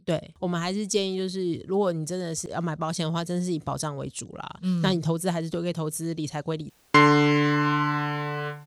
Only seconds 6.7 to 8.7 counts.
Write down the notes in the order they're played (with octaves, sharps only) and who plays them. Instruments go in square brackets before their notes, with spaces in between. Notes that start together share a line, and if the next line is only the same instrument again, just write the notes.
[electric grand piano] D3 C6 C7